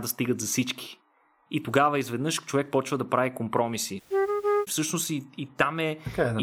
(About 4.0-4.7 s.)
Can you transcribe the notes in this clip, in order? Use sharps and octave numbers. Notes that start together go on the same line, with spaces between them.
G4
G#4
G#4